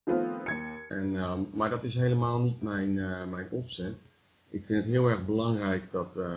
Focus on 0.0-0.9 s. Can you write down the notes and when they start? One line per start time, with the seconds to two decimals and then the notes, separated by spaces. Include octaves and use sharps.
0.07 D#3 F3 A3 B3 C4 F4
0.46 D#2 G#6 C#7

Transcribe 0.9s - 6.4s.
En, uh, maar dat is helemaal niet mijn, mijn opzet. Ik vind het heel erg belangrijk dat